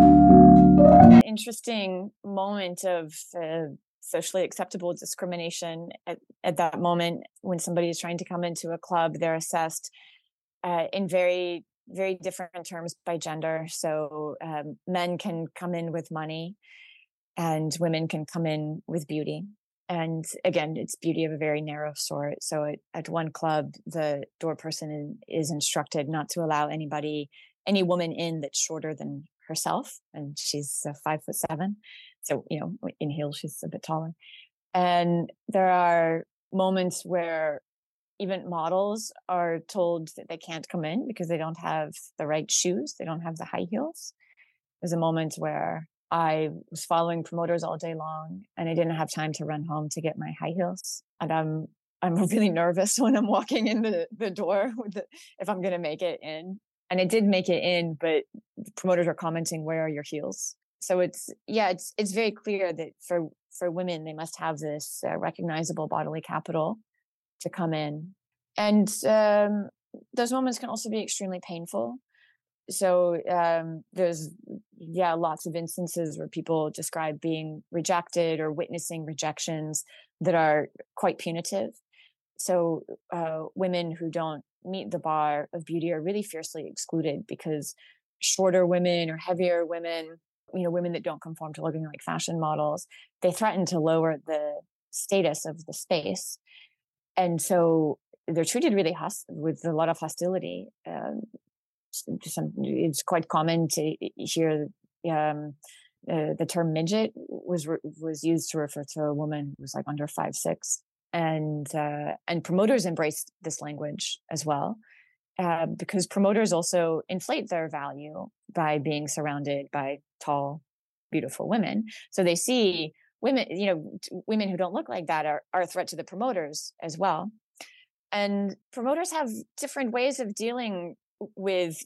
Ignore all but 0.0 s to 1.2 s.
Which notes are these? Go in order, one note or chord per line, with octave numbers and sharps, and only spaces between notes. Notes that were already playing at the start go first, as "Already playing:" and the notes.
Already playing: D2 D3 F#3 B3 F5
D2 D3 F#3 B3
D5
D#5
F5
A#2 F3 A#3 F#5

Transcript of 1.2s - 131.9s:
interesting moment of uh, socially acceptable discrimination at, at that moment when somebody is trying to come into a club. They're assessed uh, in very very different terms by gender. So, um, men can come in with money, and women can come in with beauty and again it's beauty of a very narrow sort. So at, at one club the door person is instructed not to allow anybody any woman in that's shorter than herself. And she's uh, five foot seven. So you know in heels she's a bit taller. And there are moments where even models are told that they can't come in because they don't have the right shoes. They don't have the high heels. There's a moment where I was following promoters all day long and I didn't have time to run home to get my high heels. And I'm I'm really nervous when I'm walking in the, the door the, if I'm going to make it in. And I did make it in, but promoters are commenting, where are your heels? So it's, yeah, it's, it's very clear that for, for women, they must have this uh, recognizable bodily capital to come in. And, um, those moments can also be extremely painful so um, there's yeah lots of instances where people describe being rejected or witnessing rejections that are quite punitive. So uh, women who don't meet the bar of beauty are really fiercely excluded because shorter women or heavier women you know women that don't conform to looking like fashion models they threaten to lower the status of the space. And so they're treated really host- with a lot of hostility um, some, it's quite common to hear um, uh, the term midget was was used to refer to a woman who was like under five six, and uh, and promoters embraced this language as well. Uh, because promoters also inflate their value by being surrounded by tall, beautiful women. So they see women, you know, women who don't look like that are, are a threat to the promoters as well. And promoters have different ways of dealing with